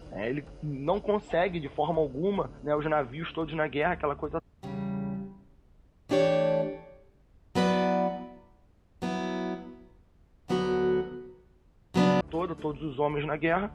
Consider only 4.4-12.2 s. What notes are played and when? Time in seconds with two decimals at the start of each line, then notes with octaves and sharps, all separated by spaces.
4.63 E2 C#3 G3
6.09 E3 A3 D4 G4 C#5
7.55 F#3 B3 E4 B4 D5
9.02 F#3 B3 E4
10.48 D2 D3 F#3 B3 F#4
11.94 C#3 F#3 B3 D4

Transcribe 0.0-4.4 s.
É, ele não consegue de forma alguma, né, os navios todos na guerra, aquela coisa